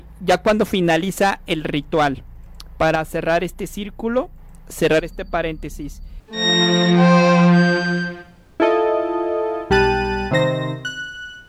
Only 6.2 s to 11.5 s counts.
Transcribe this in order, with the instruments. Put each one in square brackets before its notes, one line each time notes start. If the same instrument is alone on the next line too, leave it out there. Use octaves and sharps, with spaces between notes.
[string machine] F3 [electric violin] A3 A#6
[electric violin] C5 G5
G6
[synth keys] E4 F4 A4 D#5
B1 G3 G4 A5 F#6 D#7
C3 D#3 C5 A#6
F#6